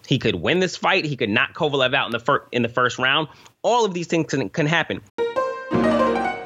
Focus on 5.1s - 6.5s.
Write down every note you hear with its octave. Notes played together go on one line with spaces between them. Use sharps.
A#4
C5
C2 A#2 F#3 A#3 D#4
D#5
D5
C5
A#4
G5
F#5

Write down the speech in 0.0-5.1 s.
He could win this fight. He could knock Kovalev out in the first in the first round. All of these things can, can happen.